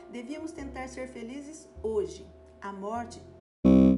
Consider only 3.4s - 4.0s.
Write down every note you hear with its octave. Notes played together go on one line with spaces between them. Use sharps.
C2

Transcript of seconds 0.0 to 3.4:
Devíamos tentar ser felizes hoje. A morte